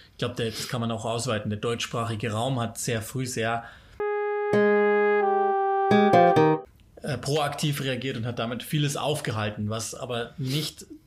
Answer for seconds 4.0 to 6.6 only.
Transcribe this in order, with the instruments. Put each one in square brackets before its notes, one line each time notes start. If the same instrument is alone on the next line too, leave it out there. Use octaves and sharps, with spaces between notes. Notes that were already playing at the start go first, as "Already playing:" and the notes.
Already playing: [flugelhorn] G#4
[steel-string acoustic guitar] G#3
[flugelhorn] G4
[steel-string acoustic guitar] G#3
F3
D#3